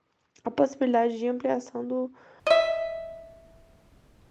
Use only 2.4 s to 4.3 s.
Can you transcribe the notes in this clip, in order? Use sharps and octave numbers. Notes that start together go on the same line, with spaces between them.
D#5 E5